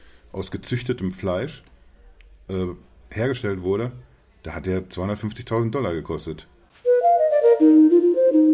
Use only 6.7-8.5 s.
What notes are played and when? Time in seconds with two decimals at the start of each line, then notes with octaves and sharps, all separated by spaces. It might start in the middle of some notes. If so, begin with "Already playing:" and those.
6.86 B4
7.03 F5
7.19 D#5
7.31 D5
7.43 A#4
7.60 D#4
7.90 F4
8.02 F4
8.15 C5
8.33 D#4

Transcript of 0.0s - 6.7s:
aus gezüchtetem Fleisch äh, hergestellt wurde, da hat der 250.000 Dollar gekostet.